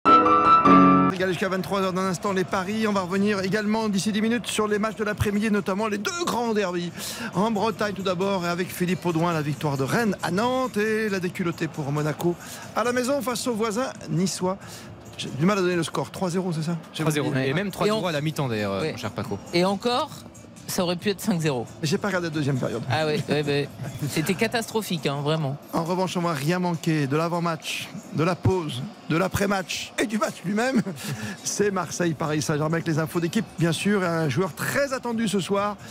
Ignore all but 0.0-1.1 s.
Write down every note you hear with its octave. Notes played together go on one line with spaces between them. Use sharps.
G#2 G#3 B3 E6
D6
E6
F#2 C#3 F#3 A3 D6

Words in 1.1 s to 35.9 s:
régaler jusqu'à 23h dans un instant les paris. On va revenir également d'ici 10 minutes sur les matchs de l'après-midi, notamment les deux grands derbies. En Bretagne tout d'abord, et avec Philippe Audouin, la victoire de Rennes à Nantes et la déculottée pour Monaco à la maison face aux voisins niçois. J'ai du mal à donner le score. 3-0, c'est ça J'ai 3-0. oublié. Et même 3-0 Et on- à la mi-temps d'ailleurs, euh, Ouais. mon cher Paco. Et encore, ça aurait pu être 5-0. J'ai pas regardé la deuxième période. Ah ouais, ouais, ouais. c'était catastrophique, hein, vraiment. En revanche, on va rien manquer de l'avant-match, de la pause, de l'après-match et du match lui-même. C'est Marseille-Paris Saint-Germain avec les infos d'équipe, bien sûr. Un joueur très attendu ce soir.